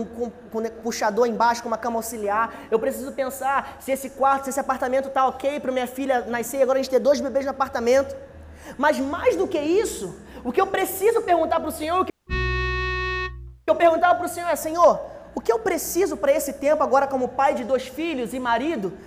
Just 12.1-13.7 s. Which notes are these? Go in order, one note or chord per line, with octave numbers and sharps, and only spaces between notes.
B1 F4 F#4